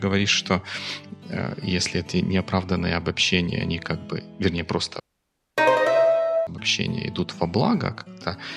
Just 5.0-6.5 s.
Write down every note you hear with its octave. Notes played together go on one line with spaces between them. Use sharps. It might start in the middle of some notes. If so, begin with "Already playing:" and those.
D#4
C5
D#5
E5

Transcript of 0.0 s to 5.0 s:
говоришь, что э, если эти неоправданные обобщения, они как бы, вернее, просто